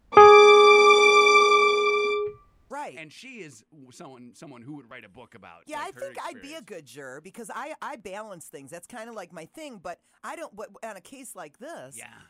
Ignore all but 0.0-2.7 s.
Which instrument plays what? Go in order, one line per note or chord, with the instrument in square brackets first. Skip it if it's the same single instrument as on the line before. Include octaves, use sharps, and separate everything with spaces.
[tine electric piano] G#4 [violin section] D6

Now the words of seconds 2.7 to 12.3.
Right. And she is someone someone who would write a book about. Yeah, like, I think I'd be a good juror because I I balance things. That's kind of like my thing. But I don't. But on a case like this, Yeah.